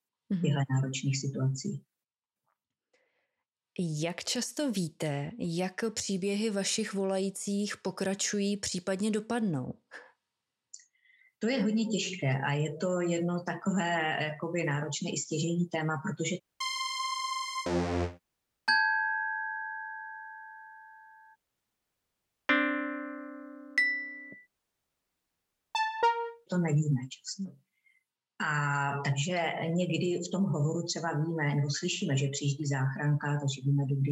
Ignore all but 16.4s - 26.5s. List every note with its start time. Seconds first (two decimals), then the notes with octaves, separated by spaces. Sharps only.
16.60 C6
17.66 F2
18.68 A5 G6 G#6
22.49 C4 D4
23.78 B6
25.75 A5
26.03 A#4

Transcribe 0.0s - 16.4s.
v těchto náročných situacích. Jak často víte, jak příběhy vašich volajících pokračují, případně dopadnou? To je hodně těžké a je to jedno takové jakoby náročné i stěžení téma, protože